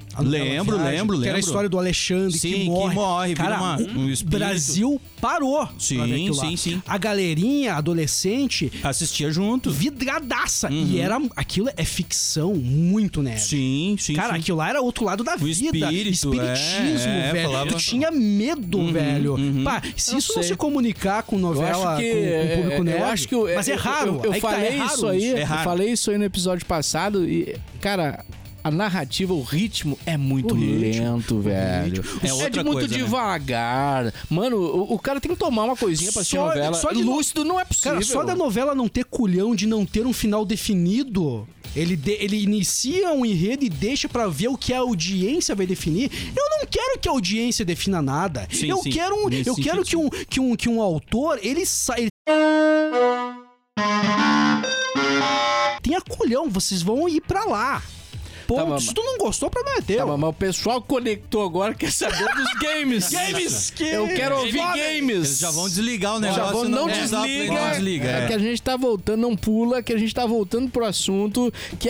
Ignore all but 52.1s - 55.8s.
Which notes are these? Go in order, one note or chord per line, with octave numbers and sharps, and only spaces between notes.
D#4
B3
G#3
G3 G#3
A3 D4
C5
C#4 G#4
D5 G#5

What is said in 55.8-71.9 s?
tenha culhão, vocês vão ir pra lá. Ponto. Tá, Se tu não gostou, pra não é teu. Tá, mas o pessoal conectou agora, quer saber dos games. Games que- Eu quero ouvir games. Eles já vão desligar o negócio. Já vão, não, é, desliga, Não desliga. é, é. que a gente tá voltando, não pula, que a gente tá voltando pro assunto que